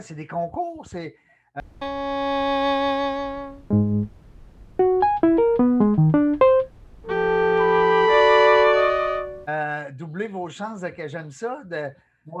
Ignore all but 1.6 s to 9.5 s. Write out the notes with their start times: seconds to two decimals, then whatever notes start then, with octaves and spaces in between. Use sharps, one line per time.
1.82 C#4
3.70 G#2 G#3
4.79 F#4
5.02 G#5
5.23 E4
5.38 A#4
5.59 B3
5.80 G#3
5.98 D#3
6.14 D4
6.41 C5
7.07 F3 G4 A4
7.60 B5
8.10 F#4 D5
8.75 D#5